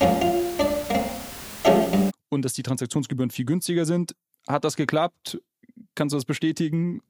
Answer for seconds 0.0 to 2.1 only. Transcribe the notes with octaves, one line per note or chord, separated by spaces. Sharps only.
F3 A#3 C#4
F4
D4 D5
A#3 C4
F3 A3 C#4 G4 G#4 E5
G2